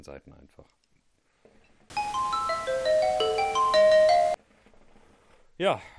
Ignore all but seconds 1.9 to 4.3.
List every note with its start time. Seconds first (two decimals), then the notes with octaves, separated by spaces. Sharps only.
1.97 G#5
2.14 C6
2.33 E6
2.49 E5
2.67 C5
2.86 D#5
3.02 F#5
3.20 A4
3.38 G5
3.55 C6
3.74 D#5
3.92 D#5
4.09 F5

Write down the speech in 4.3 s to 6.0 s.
Ja,